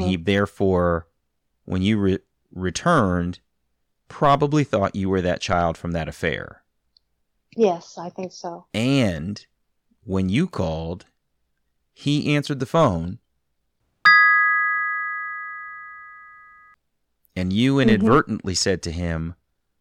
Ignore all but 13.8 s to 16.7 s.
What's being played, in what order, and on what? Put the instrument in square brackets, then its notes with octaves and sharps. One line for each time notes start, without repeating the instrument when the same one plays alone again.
[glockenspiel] D#6 G#6 B6